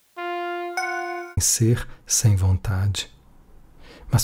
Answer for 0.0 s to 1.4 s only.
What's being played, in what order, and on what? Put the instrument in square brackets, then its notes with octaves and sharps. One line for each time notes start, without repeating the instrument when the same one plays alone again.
[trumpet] F4
[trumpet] F4 [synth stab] F#5